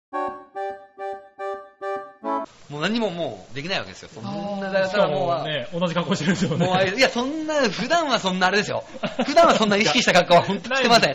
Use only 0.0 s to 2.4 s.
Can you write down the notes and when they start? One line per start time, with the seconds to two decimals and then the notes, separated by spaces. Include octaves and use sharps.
0.13 D4 F#4 C#5 G5
0.55 G4 D5 G5
0.98 G4 D5 G5
1.39 G4 D5 G5
1.81 G4 D5 G5
2.23 A3 C#4 E4 A4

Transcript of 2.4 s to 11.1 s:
う、もう何ももうできないわけですよ。そんなだしかからもう、もね、同じ格好してるんですよね。もういや、そんな、普段はそんなあれですよ。普段はそんな意識した格好は本当にしてません。